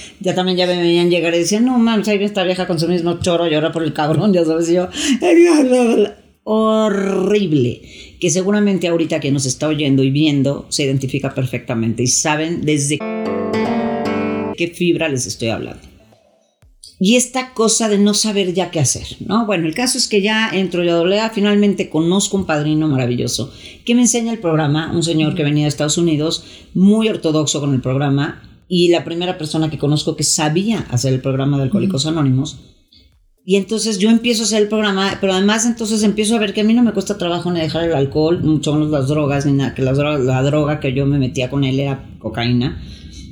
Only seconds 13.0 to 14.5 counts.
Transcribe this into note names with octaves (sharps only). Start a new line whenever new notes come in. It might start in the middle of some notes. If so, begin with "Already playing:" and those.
Already playing: F3 A3
G2
A3
D3 A#3
G2 A3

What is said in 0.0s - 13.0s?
Ya también ya me veían llegar y decían, no mames, ahí esta vieja con su mismo choro, llora por el cabrón, ya sabes. Y yo, horrible. Que seguramente ahorita que nos está oyendo y viendo se identifica perfectamente y saben desde